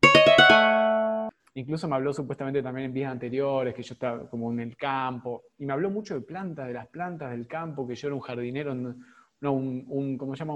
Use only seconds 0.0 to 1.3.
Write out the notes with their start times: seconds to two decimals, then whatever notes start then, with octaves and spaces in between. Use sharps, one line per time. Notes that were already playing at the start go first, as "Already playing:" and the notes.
0.03 C#5
0.15 D#5
0.26 E5
0.38 F#5
0.49 A3 G#5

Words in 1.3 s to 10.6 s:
Incluso me habló supuestamente también en días anteriores, que yo estaba como en el campo, y me habló mucho de plantas, de las plantas del campo, que yo era un jardinero, no, un, ¿cómo se llama?